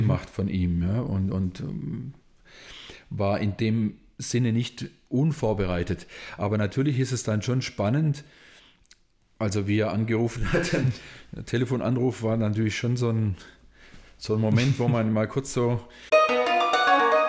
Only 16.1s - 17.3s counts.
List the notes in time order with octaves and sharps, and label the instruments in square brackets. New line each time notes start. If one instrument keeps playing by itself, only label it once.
[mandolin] D#5
B3
F4
D6
F#5
C#4
A#3
D#5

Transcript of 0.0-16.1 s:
gemacht von ihm. Ja, und, und ähm, war in dem Sinne nicht unvorbereitet. Aber natürlich ist es dann schon spannend. Also wie er angerufen hat, der Telefonanruf war natürlich schon so ein, so ein Moment, wo man mal kurz so